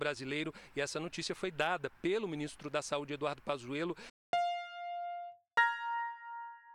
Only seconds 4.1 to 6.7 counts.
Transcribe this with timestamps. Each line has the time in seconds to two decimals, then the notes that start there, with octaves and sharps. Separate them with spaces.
4.33 F5
5.57 A#5 F6 G#6 A#6